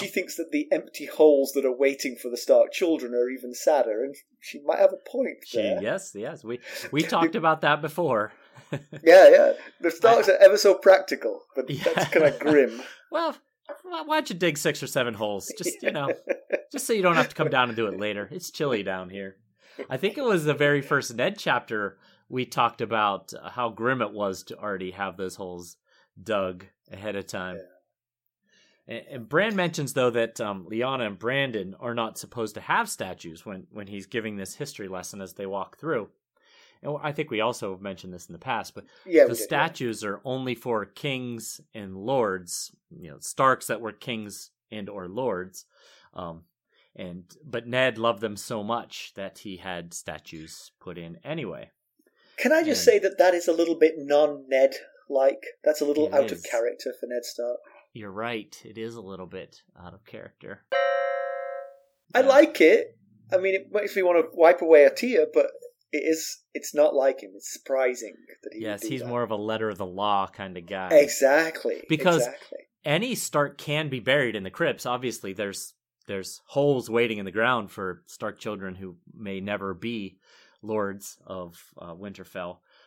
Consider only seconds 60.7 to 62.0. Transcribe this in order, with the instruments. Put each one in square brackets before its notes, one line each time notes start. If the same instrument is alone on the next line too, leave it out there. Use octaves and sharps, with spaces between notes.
[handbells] C5 C#5 F5 E6 A#6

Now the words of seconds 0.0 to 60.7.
she thinks that the empty holes that are waiting for the Stark children are even sadder, and she might have a point She, there. yes, yes. We we talked about that before. Yeah, yeah. The Starks are ever so practical, but Yeah. that's kind of grim. Well, why why don't you dig six or seven holes? Just you know, just so you don't have to come down and do it later. It's chilly down here. I think it was the very first Ned chapter we talked about how grim it was to already have those holes dug ahead of time. And, and Bran mentions though that um, Lyanna and Brandon are not supposed to have statues when when he's giving this history lesson as they walk through. And I think we also mentioned this in the past, but Yeah, the did, yeah. statues are only for kings and lords, you know, Starks that were kings and or lords. Um, and but Ned loved them so much that he had statues put in anyway. Can I just And- say that that is a little bit non-Ned like? That's a little It out is. of character for Ned Stark. You're right; it is a little bit out of character.